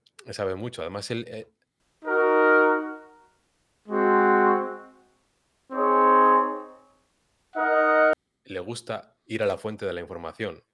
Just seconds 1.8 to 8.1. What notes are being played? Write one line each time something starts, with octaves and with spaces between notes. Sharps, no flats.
D#4 F#4 A#4
G#3 C4 F#4
C4 D#4 G#4 C#5
D#4 A#4 D#5 F#5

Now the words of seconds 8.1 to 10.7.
le gusta ir a la fuente de la información.